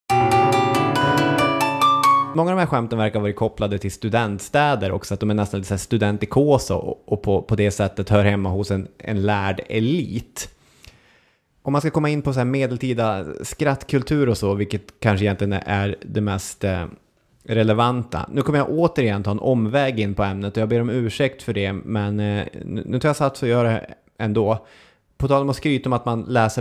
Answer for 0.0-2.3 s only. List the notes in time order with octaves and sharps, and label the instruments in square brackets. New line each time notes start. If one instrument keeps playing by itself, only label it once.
[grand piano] B2 [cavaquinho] G4
[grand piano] A2
[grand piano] B2 [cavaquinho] G4
[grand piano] C#3
[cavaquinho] G4
[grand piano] D3 [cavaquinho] E4
[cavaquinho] B4
[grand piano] C#3
D3
[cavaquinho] E4
[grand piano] C#3 [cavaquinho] D5
[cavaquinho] A5
D6
C#6